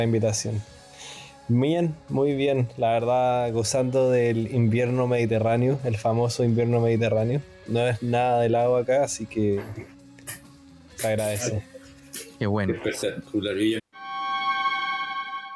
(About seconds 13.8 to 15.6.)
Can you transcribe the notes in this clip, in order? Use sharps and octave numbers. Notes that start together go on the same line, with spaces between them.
G5 C#6